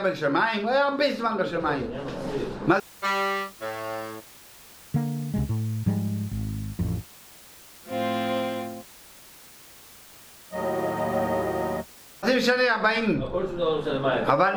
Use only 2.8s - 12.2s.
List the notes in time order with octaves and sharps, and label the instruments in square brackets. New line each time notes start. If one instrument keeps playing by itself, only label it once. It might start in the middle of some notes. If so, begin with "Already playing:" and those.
[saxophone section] G3
A2
[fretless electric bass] D3 A#3
C#2 C3 G#3
A2
G#2 F3 G3 G#3
G#1
A1 F2
[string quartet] A2 F3 C4 F4
[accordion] D#2 A2 F#3 D#5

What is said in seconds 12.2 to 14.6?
זה משנה 40? הכל שום דבר לא. אבל